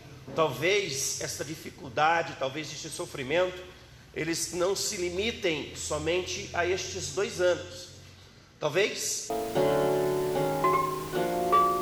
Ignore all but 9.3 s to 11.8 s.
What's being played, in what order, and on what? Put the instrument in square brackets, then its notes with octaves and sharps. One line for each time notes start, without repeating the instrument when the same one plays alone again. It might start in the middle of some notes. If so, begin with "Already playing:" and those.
Already playing: [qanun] A#3 C#4 E4 [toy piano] A4
[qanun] D3 F#3 A3 C#4
D#3 G#3 C#4
[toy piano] F#4
G4
[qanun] F3 A#3 D4 F#4
[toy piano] G#4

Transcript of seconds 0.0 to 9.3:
Talvez esta dificuldade, talvez este sofrimento, eles não se limitem somente a estes dois anos. Talvez